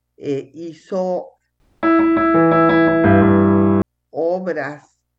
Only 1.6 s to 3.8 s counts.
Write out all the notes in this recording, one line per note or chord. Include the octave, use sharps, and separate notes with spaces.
E4
E4
E4
E3
E4
E4
E4
G2
G2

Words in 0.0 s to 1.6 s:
eh, hizo